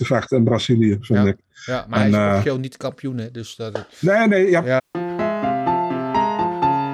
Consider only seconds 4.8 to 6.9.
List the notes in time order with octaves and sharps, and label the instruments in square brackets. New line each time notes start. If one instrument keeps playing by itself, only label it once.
[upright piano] F3
[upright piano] G#3 [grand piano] E5
[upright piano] C3 [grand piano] F5
[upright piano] F3 [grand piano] A5
[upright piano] C3
[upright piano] G#3 [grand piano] A#5
[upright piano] F3 [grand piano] A5
[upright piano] C#3 [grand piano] A5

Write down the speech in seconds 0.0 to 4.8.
vechten in Brazilië, vind Ja. ik. Ja, maar hij is En, eh, officieel niet kampioen, hè? Dus dat, Nee, nee, ja, Ja.